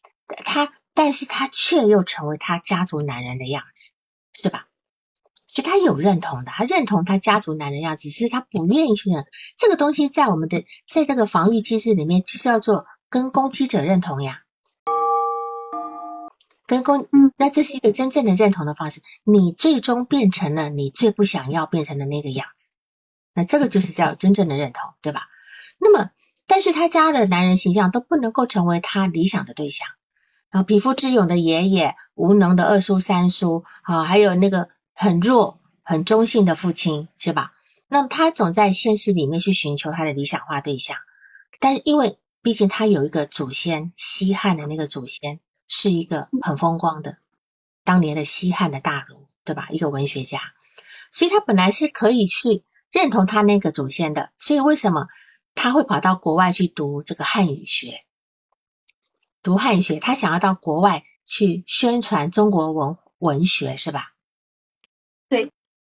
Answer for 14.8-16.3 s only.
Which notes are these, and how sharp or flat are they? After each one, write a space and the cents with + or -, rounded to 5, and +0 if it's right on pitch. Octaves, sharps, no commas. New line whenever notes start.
A#4 +0 G5 +45 D6 -10
D#4 +0 F5 +5 D6 +30